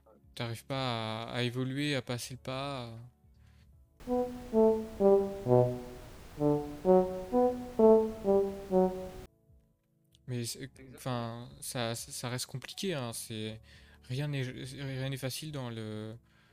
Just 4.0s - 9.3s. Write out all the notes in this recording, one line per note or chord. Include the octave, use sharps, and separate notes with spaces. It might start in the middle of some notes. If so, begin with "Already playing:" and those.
B3
A3
G3
B2
D3
F#3
B3
A3
G3
F#3